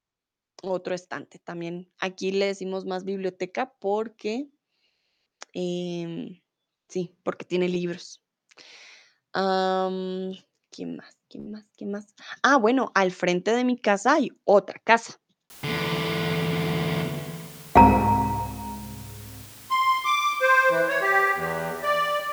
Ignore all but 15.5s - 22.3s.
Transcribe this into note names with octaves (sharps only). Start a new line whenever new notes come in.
E2 D3
C2 G#2 F5 A#5
C6
D6
C5
E3
C#5
G4
E2
D5